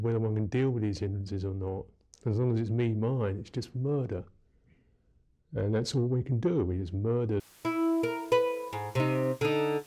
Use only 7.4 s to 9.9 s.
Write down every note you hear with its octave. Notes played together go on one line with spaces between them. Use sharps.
E4
A#4
B4
G#2
C3 D#4
D3 D#4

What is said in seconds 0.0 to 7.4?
of whether one can deal with these hindrances or not. As long as it's me, mine, it's just murder. And that's all we can do. We just murder